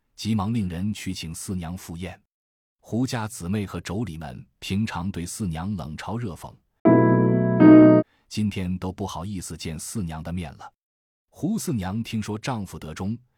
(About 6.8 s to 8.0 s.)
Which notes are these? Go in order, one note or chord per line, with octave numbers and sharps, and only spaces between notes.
B2 F#3 A3 E4
B2 F#3 A3 D#4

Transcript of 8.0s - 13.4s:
今天都不好意思见四娘的面了。胡四娘听说丈夫得中，